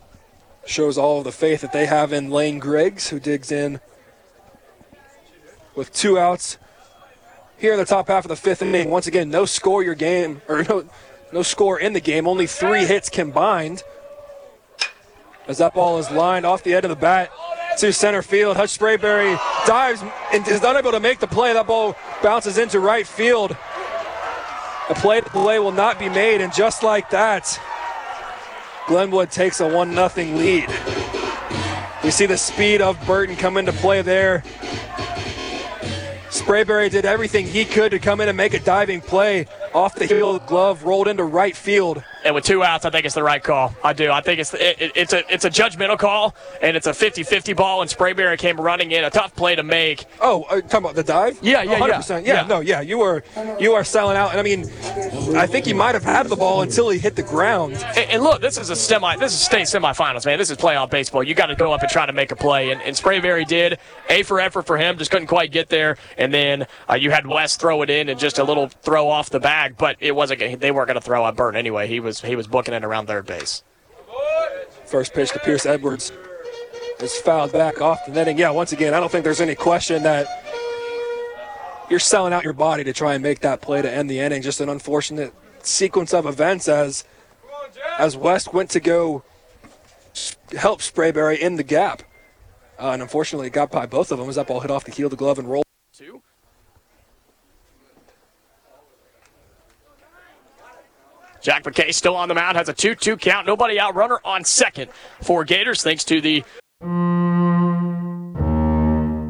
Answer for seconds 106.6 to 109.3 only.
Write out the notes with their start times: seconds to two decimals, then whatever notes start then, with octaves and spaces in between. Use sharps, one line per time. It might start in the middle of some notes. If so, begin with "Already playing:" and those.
106.85 F3
108.36 D#2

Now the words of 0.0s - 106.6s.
Shows all of the faith that they have in Lane Griggs, who digs in with two outs here in the top half of the fifth inning. Once again, no score your game or no no score in the game. Only three hits combined. As that ball is lined off the end of the bat to center field, Hutch Sprayberry dives and is unable to make the play. That ball bounces into right field. A play play will not be made, and just like that, Glenwood takes a one 0 lead. We see the speed of Burton come into play there. Sprayberry did everything he could to come in and make a diving play off the heel glove, rolled into right field. And with two outs, I think it's the right call. I do. I think it's it, it, it's a it's a judgmental call, and it's a 50-50 ball. And Sprayberry came running in, a tough play to make. Oh, uh, talking about the dive? Yeah, yeah, Oh, yeah. 100%. Yeah, Yeah. no, yeah. You were you are selling out, and I mean, I think he might have had the ball until he hit the ground. And, and look, this is a semi. This is state semifinals, man. This is playoff baseball. You got to go up and try to make a play, and, and Sprayberry did. A for effort for him, just couldn't quite get there. And then uh, you had West throw it in and just a little throw off the bag, but it wasn't. They weren't going to throw at Burn anyway. He was he was booking it around third base. First pitch to Pierce Edwards is fouled back off the netting. Yeah, once again, I don't think there's any question that you're selling out your body to try and make that play to end the inning. Just an unfortunate sequence of events as as West went to go help Sprayberry in the gap. Uh, and unfortunately, it got by both of them as that ball hit off the heel of the glove and rolled. Two. Jack McKay still on the mound, has a 2 2 count. Nobody out. Runner on second for Gators, thanks to the